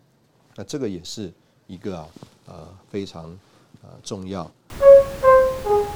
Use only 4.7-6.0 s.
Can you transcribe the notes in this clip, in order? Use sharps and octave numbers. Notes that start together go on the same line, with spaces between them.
C#5
C5
G#4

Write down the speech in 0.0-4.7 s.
那这个也是。一个啊，呃，非常呃重要